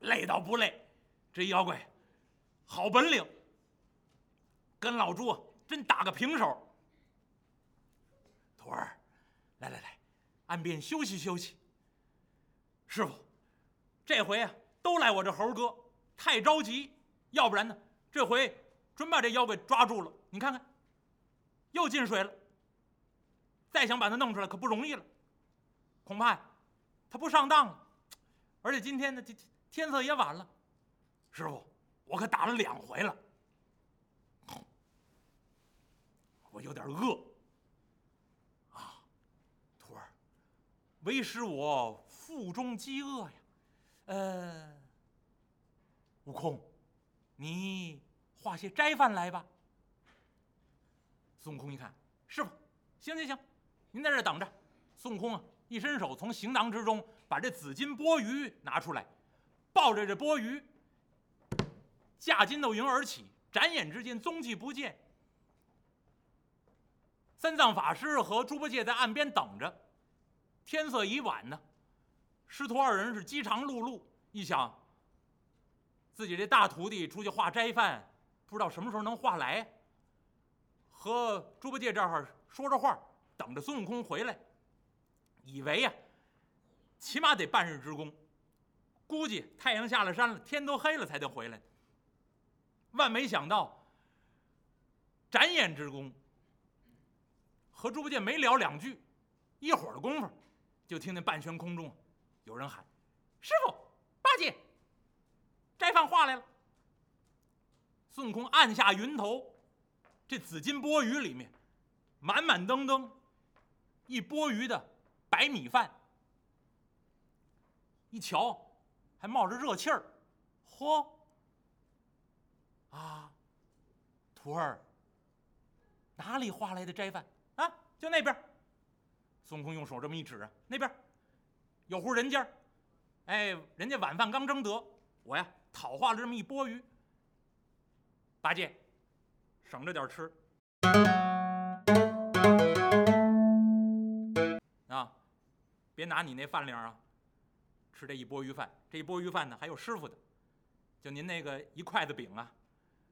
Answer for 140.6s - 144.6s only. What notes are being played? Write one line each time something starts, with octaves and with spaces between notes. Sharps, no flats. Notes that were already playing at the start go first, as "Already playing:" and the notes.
F#3
G#3
F#3
G#3
A3
F#3
G#3
E3
F#3
G#3
A3
E3